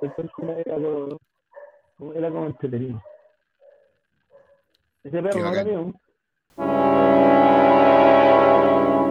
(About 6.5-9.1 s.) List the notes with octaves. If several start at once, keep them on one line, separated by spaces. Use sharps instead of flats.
C#2 G2 C#4 E4